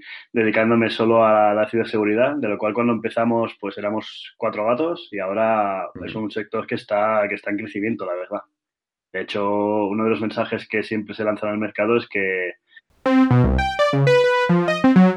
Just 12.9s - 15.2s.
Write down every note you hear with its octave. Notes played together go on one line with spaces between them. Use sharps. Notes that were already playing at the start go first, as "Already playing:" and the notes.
C4
B2
C2
G5
D5
C#3
B4
B4
F3
D#5
C4
F#3